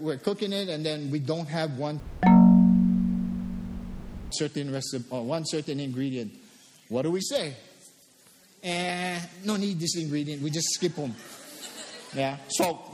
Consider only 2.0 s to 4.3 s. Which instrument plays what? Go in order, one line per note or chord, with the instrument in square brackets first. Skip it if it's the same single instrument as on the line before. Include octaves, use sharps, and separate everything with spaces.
[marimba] F#3 A#3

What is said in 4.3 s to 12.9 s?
certain recipe or one certain ingredient. What do we say? Eh, no need this ingredient. We just skip them. Yeah, salt,